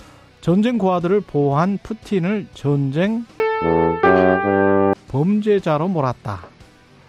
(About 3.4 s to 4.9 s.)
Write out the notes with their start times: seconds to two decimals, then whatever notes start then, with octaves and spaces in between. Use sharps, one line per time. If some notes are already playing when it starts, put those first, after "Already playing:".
Already playing: A4
3.62 E2
4.03 F#2 G4
4.45 G2